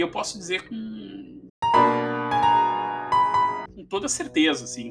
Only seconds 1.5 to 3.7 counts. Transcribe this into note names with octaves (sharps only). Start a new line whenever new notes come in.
A#5
B2 A#3 D4 B5
G#5
A#5
B5
B5